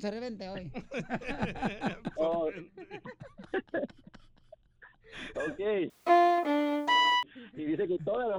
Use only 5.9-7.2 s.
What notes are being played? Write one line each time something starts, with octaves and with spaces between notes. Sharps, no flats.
F4
D4
B5